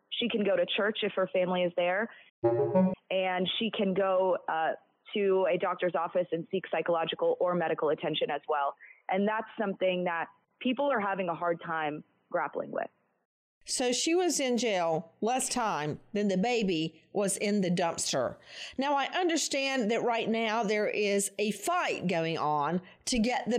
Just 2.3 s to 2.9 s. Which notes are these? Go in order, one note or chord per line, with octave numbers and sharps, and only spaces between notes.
A#2
C#3
F#3